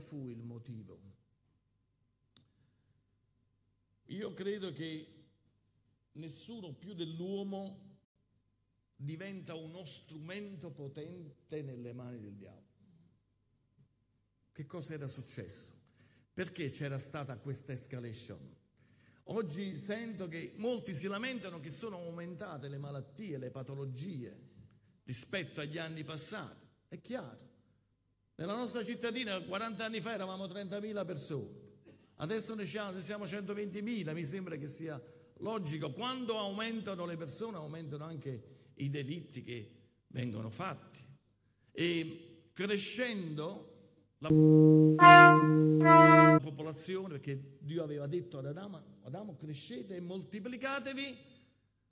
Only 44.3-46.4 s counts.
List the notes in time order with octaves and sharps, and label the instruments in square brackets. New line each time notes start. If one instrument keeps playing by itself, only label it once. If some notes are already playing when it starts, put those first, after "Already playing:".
Already playing: [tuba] D#3
[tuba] D#3 [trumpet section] F4
[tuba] D#3
[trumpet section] E4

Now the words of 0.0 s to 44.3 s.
fu il motivo? Io credo che nessuno più dell'uomo diventa uno strumento potente nelle mani del diavolo. Che cosa era successo? Perché c'era stata questa escalation? Oggi sento che molti si lamentano che sono aumentate le malattie, le patologie rispetto agli anni passati. È chiaro. Nella nostra cittadina 40 anni fa eravamo 30.000 persone. Adesso ne siamo 120.000, mi sembra che sia logico. Quando aumentano le persone aumentano anche i delitti che vengono fatti. E crescendo la